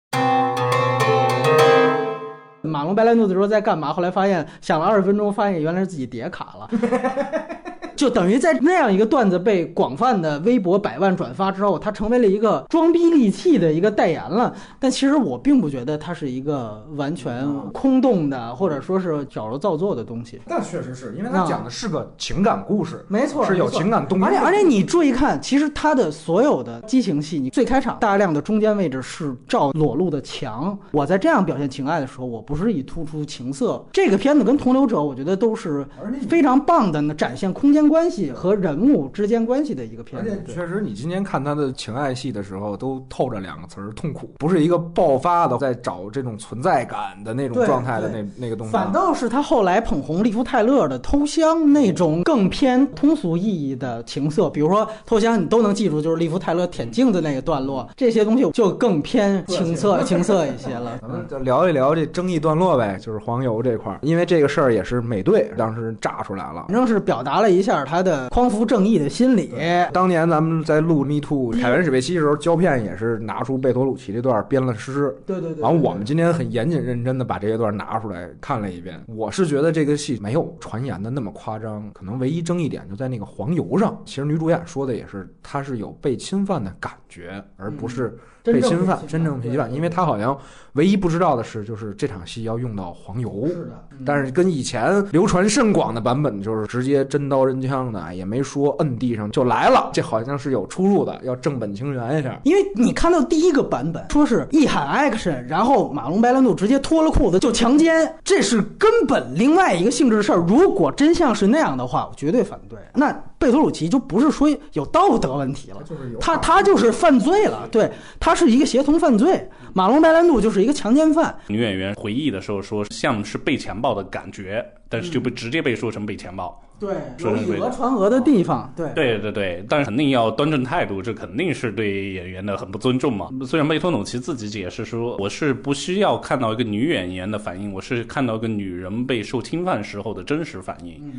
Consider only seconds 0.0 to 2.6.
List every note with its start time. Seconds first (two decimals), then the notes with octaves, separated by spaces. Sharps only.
0.13 B2 C4
0.57 B2
0.72 C4
1.00 A3 C4
1.29 C4
1.44 D#3
1.58 C4 E4